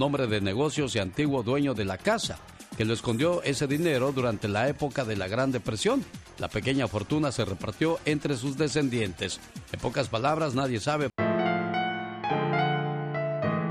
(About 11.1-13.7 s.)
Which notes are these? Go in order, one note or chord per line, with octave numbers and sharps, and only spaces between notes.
A2 F3 G#3 E5
F#5
F5
F#5
G#5
D3 F3 G#3 G5
F5
F#5
E5
A2 E3 G#3 D#5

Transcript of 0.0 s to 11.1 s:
hombre de negocios y antiguo dueño de la casa, que lo escondió ese dinero durante la época de la Gran Depresión. La pequeña fortuna se repartió entre sus descendientes. En pocas palabras, nadie sabe